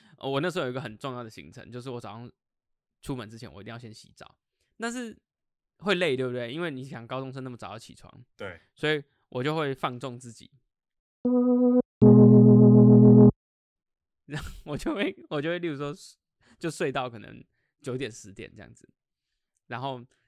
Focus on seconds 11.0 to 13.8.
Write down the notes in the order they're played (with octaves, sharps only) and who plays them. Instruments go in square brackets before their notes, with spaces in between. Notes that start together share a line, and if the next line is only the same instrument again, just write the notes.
[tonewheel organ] B3
B2 G#3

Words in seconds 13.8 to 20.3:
然后我就会我就会，例如说就睡到可能九点十点这样子，然后